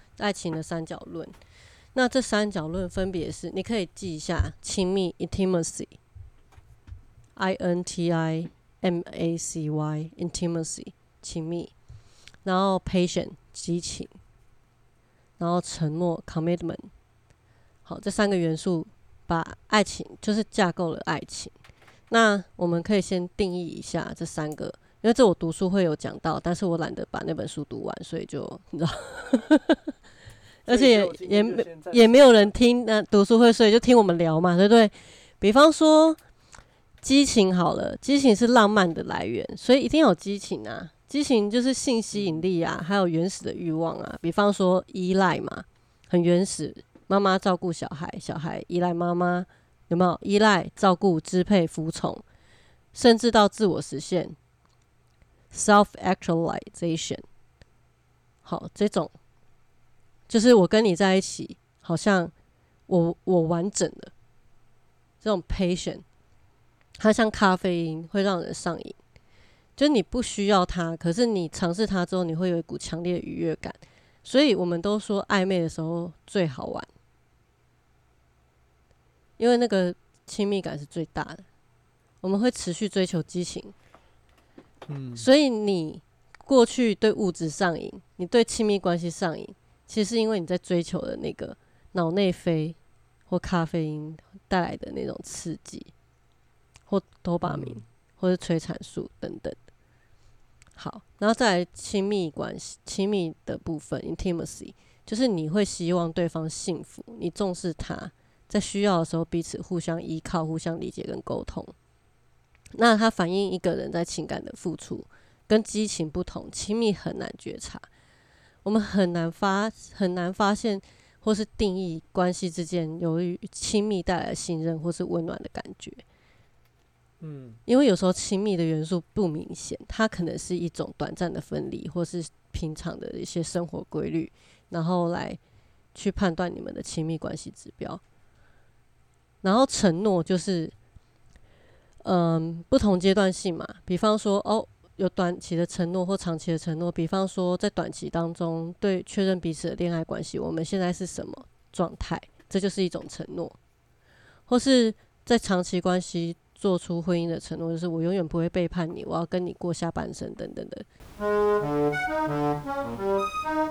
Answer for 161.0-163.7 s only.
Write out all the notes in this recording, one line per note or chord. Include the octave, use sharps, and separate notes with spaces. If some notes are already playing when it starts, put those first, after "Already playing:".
G#3
D3
F#5
D#4
D3
C#4
A#2
G3
D#6
D#4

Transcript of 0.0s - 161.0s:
爱情的三角论。那这三角论分别是，你可以记一下：亲密 （intimacy），I N T I M A C Y，intimacy 亲密，然后 patient 激情，然后承诺 commitment。好，这三个元素把爱情就是架构了爱情。那我们可以先定义一下这三个，因为这我读书会有讲到，但是我懒得把那本书读完，所以就你知道，而且也也没也没有人听那读书会，所以就听我们聊嘛，对不对？比方说激情好了，激情是浪漫的来源，所以一定有激情啊。激情就是性吸引力啊，还有原始的欲望啊。比方说依赖嘛，很原始，妈妈照顾小孩，小孩依赖妈妈，有没有依赖、照顾、支配、服从，甚至到自我实现 （self actualization）。好，这种就是我跟你在一起，好像我我完整的。这种 patient，它像咖啡因，会让人上瘾。就你不需要它，可是你尝试它之后，你会有一股强烈的愉悦感。所以我们都说暧昧的时候最好玩。因为那个亲密感是最大的，我们会持续追求激情，嗯，所以你过去对物质上瘾，你对亲密关系上瘾，其实是因为你在追求的那个脑内啡或咖啡因带来的那种刺激，或多巴胺、嗯或是催产素等等。好，然后再来亲密关系，亲密的部分 （intimacy） 就是你会希望对方幸福，你重视他，在需要的时候彼此互相依靠、互相理解跟沟通。那它反映一个人在情感的付出，跟激情不同，亲密很难觉察，我们很难发很难发现或是定义关系之间由于亲密带来的信任或是温暖的感觉。嗯因为有时候亲密的元素不明显，它可能是一种短暂的分离，或是平常的一些生活规律，然后来去判断你们的亲密关系指标。然后承诺就是，嗯，不同阶段性嘛，比方说哦，有短期的承诺或长期的承诺，比方说在短期当中对确认彼此的恋爱关系，我们现在是什么状态，这就是一种承诺，或是在长期关系做出婚姻的承诺，就是我永远不会背叛你，我要跟你过下半生等等的。